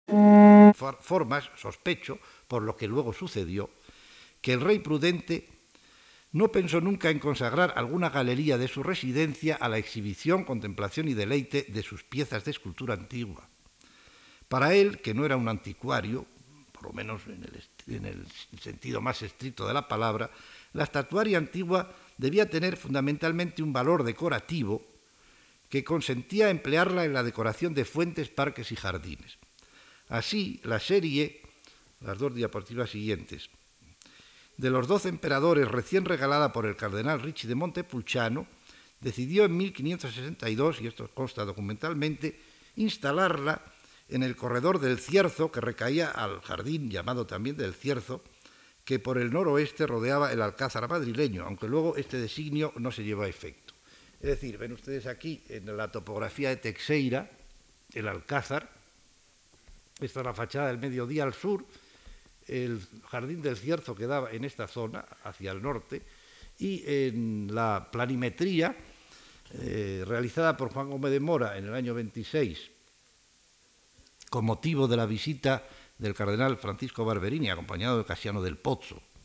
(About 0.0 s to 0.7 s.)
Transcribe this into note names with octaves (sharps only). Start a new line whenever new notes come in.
G#3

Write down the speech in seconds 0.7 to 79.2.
formas, sospecho, por lo que luego sucedió, que el rey prudente no pensó nunca en consagrar alguna galería de su residencia a la exhibición, contemplación y deleite de sus piezas de escultura antigua. Para él, que no era un anticuario, por lo menos en el, sentido más estricto de la palabra, la estatuaria antigua debía tener fundamentalmente un valor decorativo que consentía emplearla en la decoración de fuentes, parques y jardines. Así, la serie, las dos diapositivas siguientes, de los doce emperadores recién regalada por el cardenal Ricci de Montepulciano, decidió en 1562, y esto consta documentalmente, instalarla en el corredor del Cierzo, que recaía al jardín llamado también del Cierzo, que por el noroeste rodeaba el Alcázar madrileño, aunque luego este designio no se llevó a efecto. Es decir, ven ustedes aquí en la topografía de Texeira, el Alcázar, esta es la fachada del mediodía al sur, el jardín del Cierzo quedaba en esta zona, hacia el norte, y en la planimetría eh, realizada por Juan Gómez de Mora en el año 26 con motivo de la visita del cardenal Francisco Barberini, acompañado de Casiano del Pozzo,